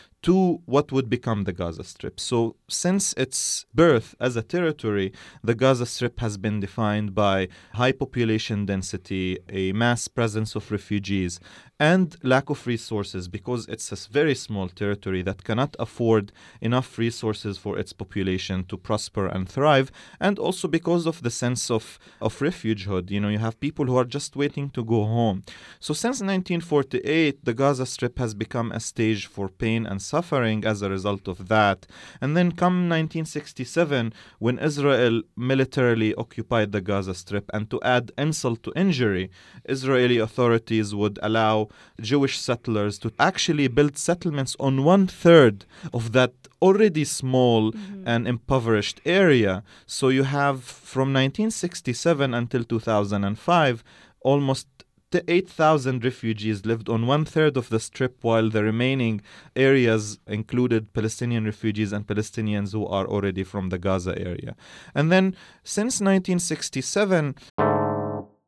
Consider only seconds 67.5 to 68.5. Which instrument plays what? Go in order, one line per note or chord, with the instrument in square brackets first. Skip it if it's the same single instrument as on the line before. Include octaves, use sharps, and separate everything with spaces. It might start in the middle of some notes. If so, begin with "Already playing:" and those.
[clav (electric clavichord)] G#2 D3 A3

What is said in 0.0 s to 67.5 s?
to what would become the Gaza Strip. So, since its birth as a territory, the Gaza Strip has been defined by high population density, a mass presence of refugees, and lack of resources because it's a very small territory that cannot afford enough resources for its population to prosper and thrive, and also because of the sense of, of refugehood. You know, you have people who are just waiting to go home. So, since 1948, the Gaza Strip has become a stage for pain and suffering as a result of that. And then come 1967, when Israel militarily occupied the Gaza Strip, and to add insult to injury, Israeli authorities would allow Jewish settlers to actually build settlements on one third of that already small mm-hmm. and impoverished area. So you have from 1967 until 2005 almost 8,000 refugees lived on one third of the strip, while the remaining areas included Palestinian refugees and Palestinians who are already from the Gaza area. And then since 1967,